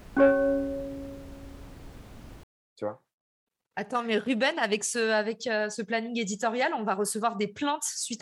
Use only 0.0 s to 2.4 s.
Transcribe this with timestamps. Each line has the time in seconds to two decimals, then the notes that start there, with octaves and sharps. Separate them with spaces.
0.17 C#4 G4 C#5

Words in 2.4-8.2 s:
Tu vois Attends, mais Ruben, avec ce, avec, ce planning éditorial, on va recevoir des plaintes suite